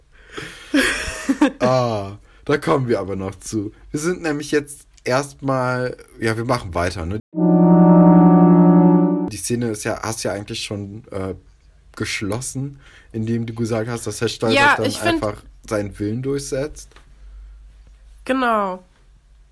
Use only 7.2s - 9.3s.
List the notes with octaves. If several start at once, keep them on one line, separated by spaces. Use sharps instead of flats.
F3 F#3 D4 D#4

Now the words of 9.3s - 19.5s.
Die Szene ist ja, hast ja eigentlich schon äh, geschlossen, indem du gesagt hast, dass Herr Stolberg Ja, dann find- einfach seinen Willen durchsetzt. Genau.